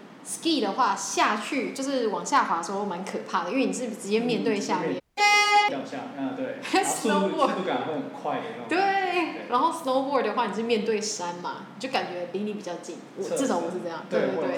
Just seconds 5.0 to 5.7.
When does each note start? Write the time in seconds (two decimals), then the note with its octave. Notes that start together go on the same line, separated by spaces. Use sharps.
5.19 G#4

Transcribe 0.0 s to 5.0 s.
Ski 的话下去就是往下滑的时候蛮可怕的，因为你是直接面对下面。